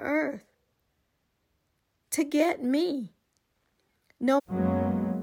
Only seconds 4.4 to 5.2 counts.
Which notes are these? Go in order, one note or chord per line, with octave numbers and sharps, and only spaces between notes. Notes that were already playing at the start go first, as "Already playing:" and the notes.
F#2 F#3 G#3 A#3 B3 C#4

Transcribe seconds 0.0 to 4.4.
earth to get me no